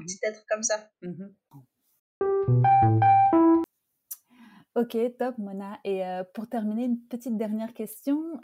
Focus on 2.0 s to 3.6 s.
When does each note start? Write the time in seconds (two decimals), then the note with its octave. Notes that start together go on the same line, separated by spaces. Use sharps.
2.21 G4
2.48 B2
2.64 G5
2.82 A2
3.02 G5
3.33 E4